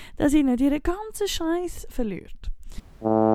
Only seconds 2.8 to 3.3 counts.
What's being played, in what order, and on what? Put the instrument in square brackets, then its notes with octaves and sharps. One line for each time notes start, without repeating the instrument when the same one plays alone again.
[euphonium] A2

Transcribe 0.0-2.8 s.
dass sie nicht ihren ganzen Scheiß verliert.